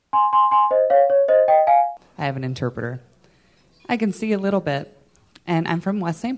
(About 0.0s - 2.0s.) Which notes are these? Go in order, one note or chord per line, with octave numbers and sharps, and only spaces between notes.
G#5 C6
G#5 C6
G#5 C6
C5 D#5
C#5 F5
C#5
C5 D#5
D#5 G5
F5 G#5